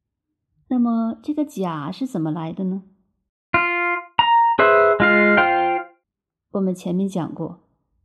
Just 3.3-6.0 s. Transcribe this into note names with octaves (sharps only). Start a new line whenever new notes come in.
F4
A#5
G#4 B4 C5 E5
G#3 F4 F5
F4 C5 F5 G5